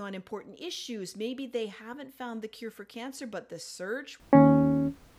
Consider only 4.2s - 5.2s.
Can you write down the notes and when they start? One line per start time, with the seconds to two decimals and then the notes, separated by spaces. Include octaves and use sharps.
4.33 D#2 C#4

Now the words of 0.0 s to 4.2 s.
on important issues. Maybe they haven't found the cure for cancer, but the search